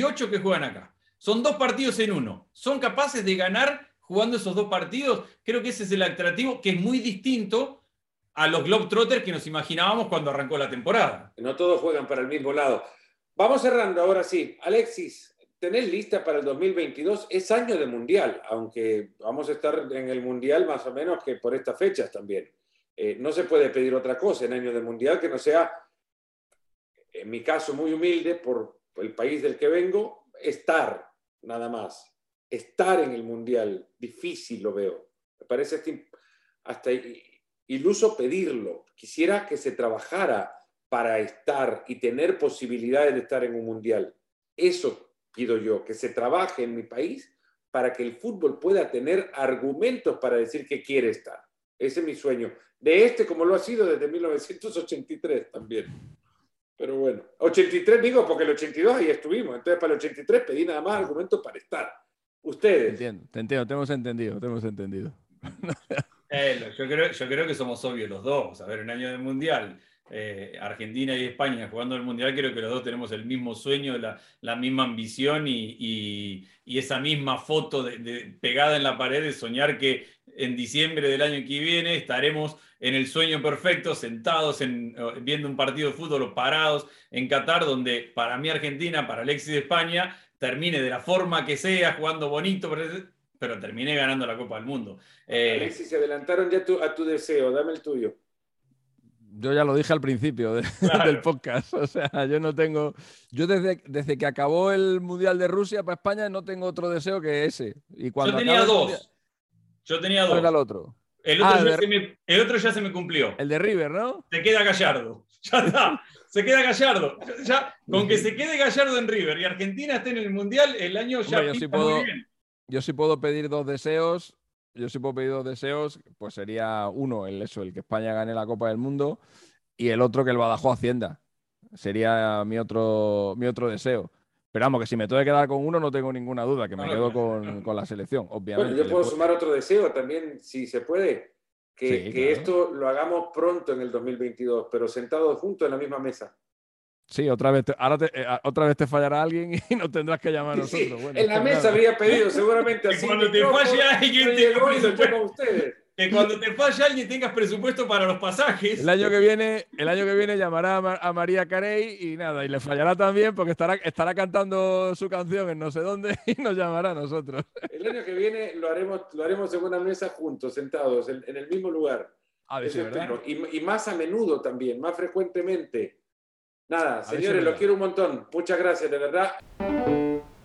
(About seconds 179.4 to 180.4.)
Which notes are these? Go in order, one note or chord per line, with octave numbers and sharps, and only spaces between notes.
G3
D4
B3
D3